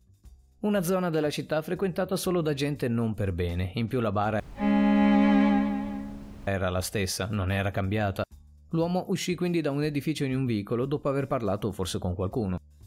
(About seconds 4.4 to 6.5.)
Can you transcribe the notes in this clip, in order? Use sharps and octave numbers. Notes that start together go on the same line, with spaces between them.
G#3 C#4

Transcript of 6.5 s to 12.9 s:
era la stessa, non era cambiata. L'uomo uscì quindi da un edificio in un vicolo dopo aver parlato forse con qualcuno.